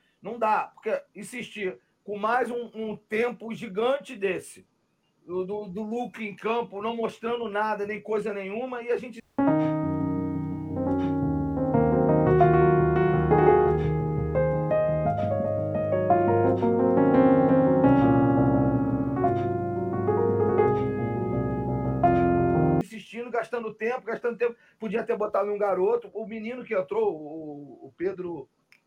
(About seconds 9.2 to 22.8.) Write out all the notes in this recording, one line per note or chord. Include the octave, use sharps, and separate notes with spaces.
C#4
D#3 D#4
D#3
F#2
F#2
D#3
D#3
D#3
F#2
C4
F#3 C#4
D#3
D#2
D#2
D#3 C4
D#2 A#3
F#3 C4
D#3 D#4
D#2 F#4
D#2 F4
F#4
F#3
D#2
F#3 F#4
D#2
D#3 G#4
F#4
D#3 G#4
D#2
D#2
D#2
D#2
D#2 C5
D#3
D#3 D#5
D#2
G#2 F5
G#2 D#5
C#5
G#2 D#5
D#3
G#2 D#5
F#3 C#5
G#2 F4
G#2 A#4
F#3 C4
F#3 A#3
F#3 C4
D#3 C#4
F2 C4
D#3
D#3 C4
F#3
C2 C#4
A#2
C2
C2
C2
C2
C2
C2
F#4
G#2 F4
F#3
F#3
F#3
G#2 F#4
F#3 G#4
A#4
G#2
G#4
G#2 F#4
G#4
C2
C2
A#2
F#3
C2
F#3
C2
C2
F2 F4
F2
C3
D#3